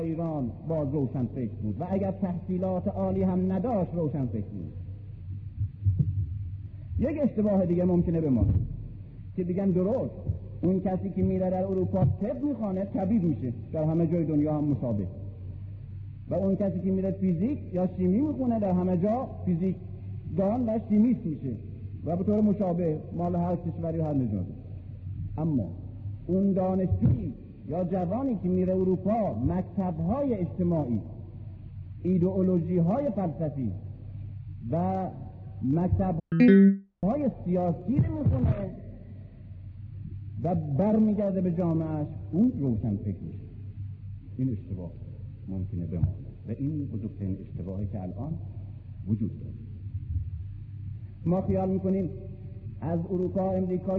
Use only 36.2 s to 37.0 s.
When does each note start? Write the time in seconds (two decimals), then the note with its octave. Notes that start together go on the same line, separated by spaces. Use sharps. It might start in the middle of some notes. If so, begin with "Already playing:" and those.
36.32 E3
36.40 B3
36.48 G3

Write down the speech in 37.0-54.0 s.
های سیاسی می‌خونه و برمیگرده به جامعهش اون روشن فکر میشه. این اشتباه ممکنه بمانه و این بزرگترین اشتباهی که الان وجود داره. ما خیال می‌کنیم از اروپا امریکا